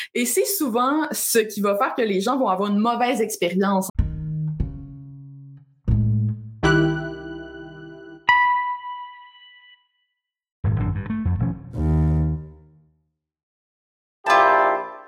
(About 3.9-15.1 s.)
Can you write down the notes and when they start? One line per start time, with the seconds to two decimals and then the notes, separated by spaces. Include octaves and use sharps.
3.99 D#3
4.60 C#3
5.88 A2 G#3
6.63 C2 D#3 E4 G4 F#6
8.29 B5
10.64 D#1 G#1 G#2 B2
10.80 G#1 F#2 A2 D4
10.95 G2
11.10 A3
11.25 F2
11.39 D#1 B2 F3 C#4
11.74 D#2
14.26 A#1 E4 F4 G4 A5